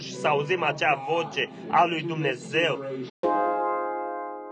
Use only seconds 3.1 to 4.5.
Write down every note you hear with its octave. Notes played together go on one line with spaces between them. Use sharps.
D#4 F4 G#4 C5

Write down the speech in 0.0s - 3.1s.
și să auzim acea voce a lui Dumnezeu